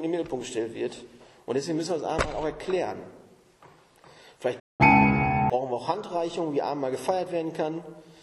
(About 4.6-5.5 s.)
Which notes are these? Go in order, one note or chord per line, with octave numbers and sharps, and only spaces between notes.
E1 C#2 G#5 A5 C#7 D#7